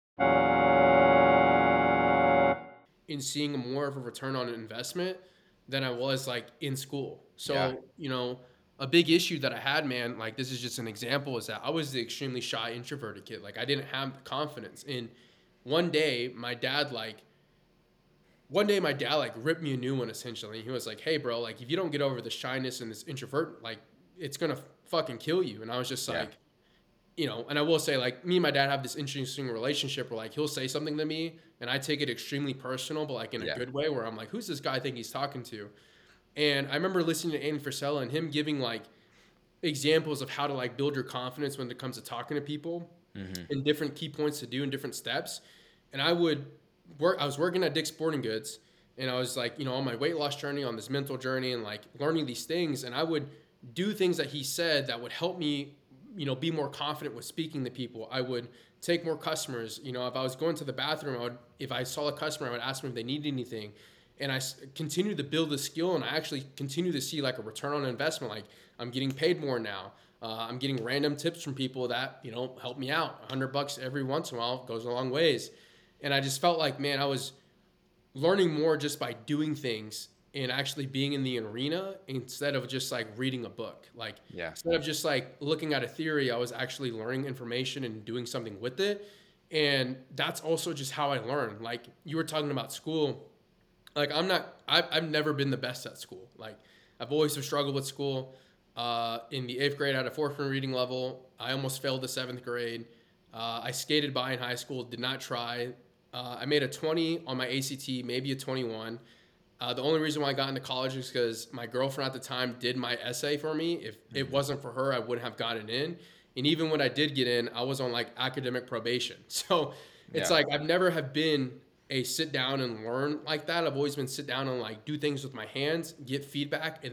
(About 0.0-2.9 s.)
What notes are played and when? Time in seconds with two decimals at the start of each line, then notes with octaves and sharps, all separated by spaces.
0.19 E2 A#2 F#3 C#4 F5 F#5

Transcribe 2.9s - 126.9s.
and seeing more of a return on investment than I was like in school. So, Yeah. you know, a big issue that I had, man, like this is just an example, is that I was the extremely shy, introverted kid. Like I didn't have confidence. And one day, my dad like one day my dad like ripped me a new one essentially. He was like, "Hey, bro, like if you don't get over the shyness and this introvert, like it's gonna fucking kill you." And I was just Yeah. You know, and I will say like me and my dad have this interesting relationship where like he'll say something to me and I take it extremely personal, but like in a Yeah. good way where I'm like, "Who's this guy I think he's talking to?" And I remember listening to Andy Frisella and him giving like examples of how to like build your confidence when it comes to talking to people Mm-hmm. and different key points to do and different steps. And I would work, I was working at Dick's Sporting Goods and I was like, you know, on my weight loss journey, on this mental journey and like learning these things. And I would do things that he said that would help me, you know, be more confident with speaking to people. I would take more customers. You know, if I was going to the bathroom, I would, if I saw a customer, I would ask them if they needed anything. And i continue to build the skill and I actually continue to see like a return on investment. Like I'm getting paid more now. Uh, I'm getting random tips from people that you know help me out. A hundred bucks every once in a while goes a long ways, and I just felt like man, I was learning more just by doing things and actually being in the arena instead of just like reading a book. Like Yeah. instead of just like looking at a theory, I was actually learning information and doing something with it. And that's also just how I learn. Like you were talking about school. Like I'm not I've, I've never been the best at school. Like I've always struggled with school. Uh, in the eighth grade, I had a fourth grade reading level. I almost failed the seventh grade. Uh, I skated by in high school, did not try. Uh, I made a 20 on my ACT, maybe a 21. Uh, the only reason why I got into college is because my girlfriend at the time did my essay for me. If it wasn't for her, I wouldn't have gotten in. And even when I did get in, I was on like academic probation. So it's Yeah. like I've never have been a sit down and learn like that. I've always been sit down and like do things with my hands, get feedback, and